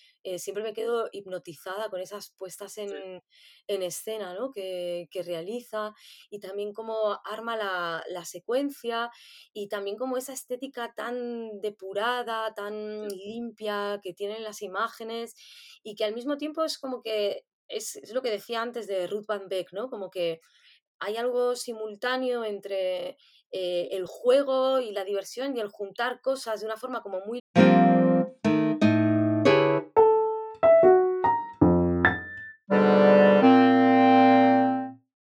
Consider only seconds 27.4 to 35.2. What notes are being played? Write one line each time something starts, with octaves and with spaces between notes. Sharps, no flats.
F3 G3 A#3 C4 D4 F4
D#3 A3
A2 D#4 D#5
D3 E4 G4 G#4 B4 C#5
A4
E5
F#4
A#5
F2
A6
G#2 B2 D3 G3
A#2 C4